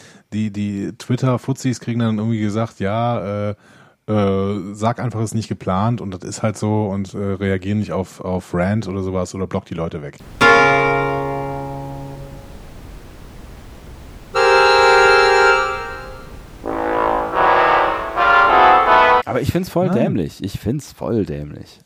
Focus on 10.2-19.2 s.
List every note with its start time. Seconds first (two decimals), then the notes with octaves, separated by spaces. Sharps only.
10.41 C#3 F4 A#4 F5
14.35 G4 G#4 A#4 C5 E6 F6
16.65 A1
17.33 E2 A2 C3 D#3 E3 F#3
18.16 A#2 C#3 G3 F4
18.49 B3 C4 E4 F#4 G#4 A4
18.87 D#3 A3 B3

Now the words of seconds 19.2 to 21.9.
Aber ich find's voll Nein. dämlich. Ich find's voll dämlich.